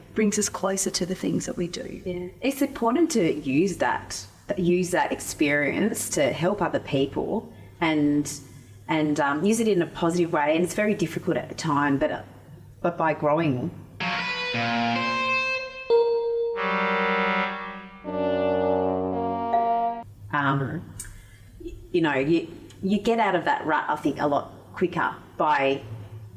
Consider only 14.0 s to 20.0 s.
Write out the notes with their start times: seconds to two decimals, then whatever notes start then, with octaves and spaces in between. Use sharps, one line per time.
14.01 F3 F#3
14.17 A#4 B4
14.54 A#2
14.96 C5
15.90 A#4
16.55 F#3 G3
18.06 F#2 D4
19.13 A#3
19.53 F5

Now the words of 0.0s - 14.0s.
brings us closer to the things that we do. Yeah. It's important to use that use that experience to help other people and and um, use it in a positive way. And it's very difficult at the time, but but by growing,